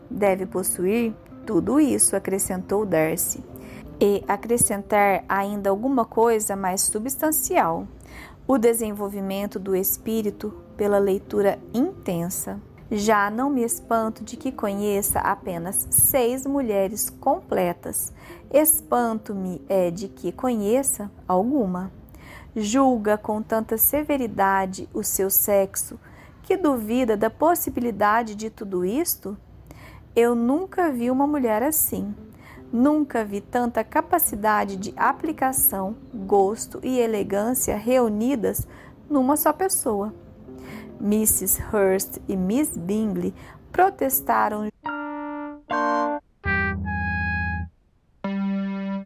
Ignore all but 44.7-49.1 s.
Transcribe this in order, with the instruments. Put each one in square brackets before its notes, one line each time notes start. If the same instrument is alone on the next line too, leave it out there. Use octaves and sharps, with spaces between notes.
[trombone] D4 [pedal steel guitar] A#5 F6
[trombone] A#3 [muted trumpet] D4 [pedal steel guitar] F5 C#6 G6 [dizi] C6
[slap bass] E2 G2 G3 [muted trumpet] G4
[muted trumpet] G#5
[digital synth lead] G3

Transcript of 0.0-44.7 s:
deve possuir tudo isso, acrescentou Darcy, e acrescentar ainda alguma coisa mais substancial: o desenvolvimento do espírito pela leitura intensa. Já não me espanto de que conheça apenas seis mulheres completas. Espanto-me é de que conheça alguma. Julga com tanta severidade o seu sexo que duvida da possibilidade de tudo isto? Eu nunca vi uma mulher assim. Nunca vi tanta capacidade de aplicação, gosto e elegância reunidas numa só pessoa. Mrs. Hurst e Miss Bingley protestaram